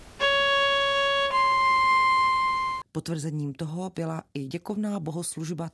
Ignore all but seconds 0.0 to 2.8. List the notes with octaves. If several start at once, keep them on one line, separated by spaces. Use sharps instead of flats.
C#5
C6